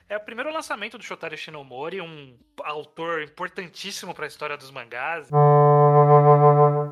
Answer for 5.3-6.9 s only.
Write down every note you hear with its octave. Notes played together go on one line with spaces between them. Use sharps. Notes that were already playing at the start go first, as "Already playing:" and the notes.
D3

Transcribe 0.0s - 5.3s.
É o primeiro lançamento do Shotaro Shinomori, um autor importantíssimo para a história dos mangás.